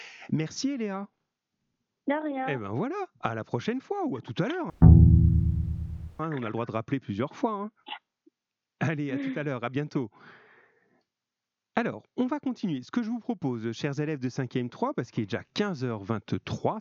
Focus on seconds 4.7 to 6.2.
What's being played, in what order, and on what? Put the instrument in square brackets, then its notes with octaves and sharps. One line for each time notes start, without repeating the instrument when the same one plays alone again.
[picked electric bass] D1 E2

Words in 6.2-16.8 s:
Hein. On a le droit de rappeler plusieurs fois. Hein. Allez, à tout à l'heure, à bientôt. Alors, on va continuer. Ce que je vous propose, chers élèves de 5e 3, parce qu'il est déjà 15h23,